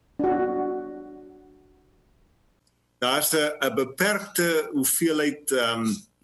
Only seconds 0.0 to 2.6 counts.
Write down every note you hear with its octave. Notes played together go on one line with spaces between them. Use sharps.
D4 F#4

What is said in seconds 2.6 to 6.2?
Daar's 'n beperkte hoeveelheid ehm um,